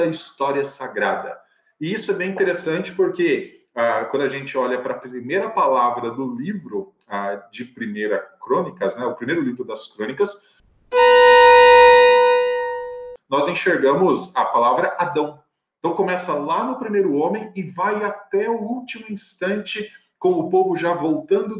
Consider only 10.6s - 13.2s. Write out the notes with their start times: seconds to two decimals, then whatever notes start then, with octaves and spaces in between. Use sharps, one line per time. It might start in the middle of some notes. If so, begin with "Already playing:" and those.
10.94 B4 A#5